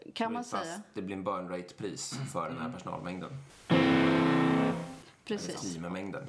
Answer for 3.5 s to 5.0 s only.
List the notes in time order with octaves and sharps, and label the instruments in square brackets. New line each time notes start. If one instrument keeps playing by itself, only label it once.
[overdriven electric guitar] E3 C4